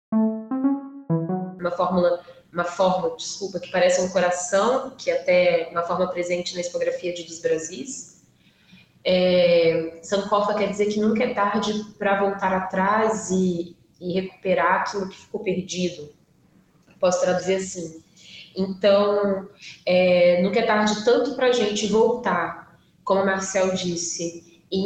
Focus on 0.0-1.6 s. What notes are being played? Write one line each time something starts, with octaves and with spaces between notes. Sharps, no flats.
A3
C4
C#4
E3
F#3